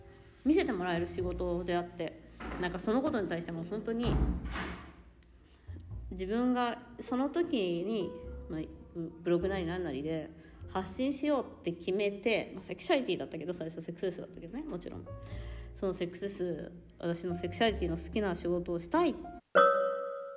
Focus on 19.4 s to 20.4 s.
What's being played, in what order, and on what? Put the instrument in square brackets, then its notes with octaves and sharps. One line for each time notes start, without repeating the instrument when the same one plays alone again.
[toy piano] B4 C#5 D#6 E6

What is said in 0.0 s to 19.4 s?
見せてもらえる仕事であってなんかそのことに対しても本当に自分がその時に、まあ、ブログなり何なりで発信しようって決めて、まあ、セクシャリティだったけど最初セクセスだったけどねもちろん。そのセクセス私のセクシャリティの好きな仕事をしたいっ